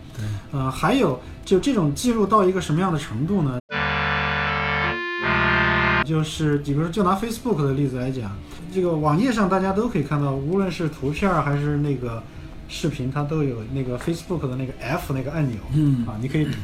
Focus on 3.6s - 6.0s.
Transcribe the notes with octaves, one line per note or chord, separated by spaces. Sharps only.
D#2 D3 G3 B4
A4
F4
D2 C3 F3 G#3